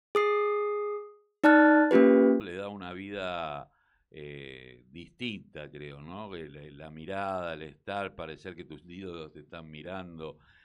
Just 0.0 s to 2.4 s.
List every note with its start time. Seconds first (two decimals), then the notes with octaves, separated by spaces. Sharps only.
0.15 G#4 D#6 C7
1.44 D#4 D5 A5 F6 F#6 A6
1.91 A#3 C#4 F4 G4 B4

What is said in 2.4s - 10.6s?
Le da una vida eh, distinta, creo, ¿no? La, la, mirada, el estar, parecer que tus ídolos te están mirando,